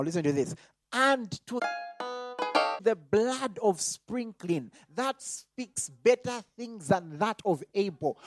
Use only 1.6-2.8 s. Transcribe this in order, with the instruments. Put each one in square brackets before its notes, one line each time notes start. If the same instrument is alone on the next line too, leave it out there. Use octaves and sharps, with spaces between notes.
[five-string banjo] F5 G#5
B3
G#4 B4
G4 A4 C#5 D#5 F5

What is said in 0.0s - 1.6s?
listen to this. And to